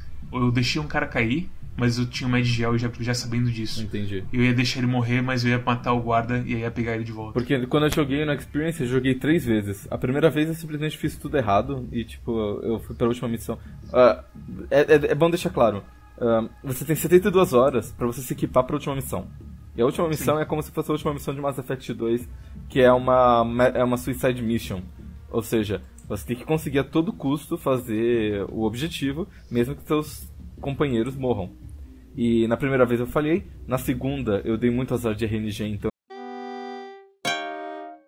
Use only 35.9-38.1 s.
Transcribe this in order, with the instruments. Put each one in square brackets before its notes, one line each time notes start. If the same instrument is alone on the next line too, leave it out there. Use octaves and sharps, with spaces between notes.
[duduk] B3 [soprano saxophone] G4
[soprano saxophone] D#4 [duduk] G4 [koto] C#5 G5 [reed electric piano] F5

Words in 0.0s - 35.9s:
eu deixei um cara cair mas eu tinha o Mad Gel já, já sabendo disso. Entendi. Eu ia deixar ele morrer, mas eu ia matar o guarda e aí ia pegar ele de volta. Porque quando eu joguei no Experience, eu joguei três vezes. A primeira vez eu simplesmente fiz tudo errado e, tipo, eu fui pra última missão. Uh, é, é, é, bom deixar claro: uh, você tem 72 horas para você se equipar pra última missão. E a última missão Sim. é como se fosse a última missão de Mass Effect 2, que é uma, é uma Suicide Mission. Ou seja, você tem que conseguir a todo custo fazer o objetivo, mesmo que seus companheiros morram. E na primeira vez eu falhei, na segunda eu dei muito azar de RNG, então